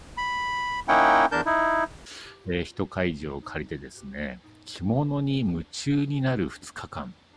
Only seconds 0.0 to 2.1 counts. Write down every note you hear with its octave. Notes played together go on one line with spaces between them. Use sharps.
B5
A#3 C#4 D#4 E4 F#5 G5
E2 D4 A#4 A5 G6
D#4 E4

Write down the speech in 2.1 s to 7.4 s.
えー一会場を借りてですね、着物に夢中になる2日間